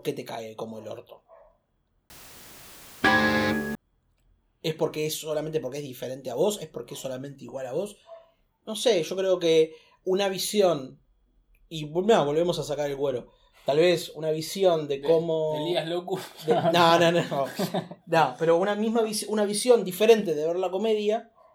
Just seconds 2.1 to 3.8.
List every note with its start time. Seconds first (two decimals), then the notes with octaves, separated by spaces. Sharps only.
3.05 D2 D#4 G4 C5 G5 B5 G#6